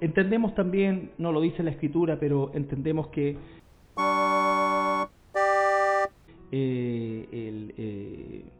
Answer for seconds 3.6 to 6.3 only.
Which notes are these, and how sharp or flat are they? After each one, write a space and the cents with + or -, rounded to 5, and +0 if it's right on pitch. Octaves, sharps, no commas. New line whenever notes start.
G3 -25 D4 +0 C#6 +5
G4 +0 D5 +20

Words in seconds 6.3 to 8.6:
eh, el, eh,